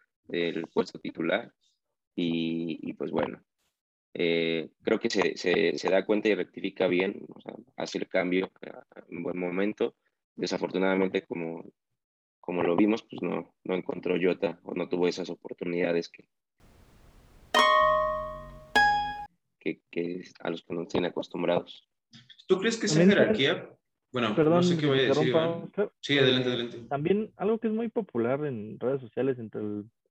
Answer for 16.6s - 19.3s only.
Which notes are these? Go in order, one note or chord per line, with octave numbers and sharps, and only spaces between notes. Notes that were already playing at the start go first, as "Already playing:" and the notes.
D#5 C6 C#6
F#1
G#1 G#5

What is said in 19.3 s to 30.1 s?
que, que a los que nos tiene acostumbrados. ¿Tú crees que esa jerarquía? Bueno, Perdón, no sé qué voy a decir. Sí, adelante, adelante. También algo que es muy popular en redes sociales entre el,